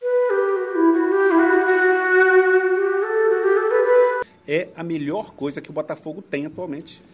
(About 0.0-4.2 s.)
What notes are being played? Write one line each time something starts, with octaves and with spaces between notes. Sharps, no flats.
B4
G4
F#4
E4
F#4
G4
E4
F#4
F#4
G4
A4
F#4
G4
A4
B4
B4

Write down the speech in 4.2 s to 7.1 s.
é a melhor coisa que o Botafogo tem atualmente.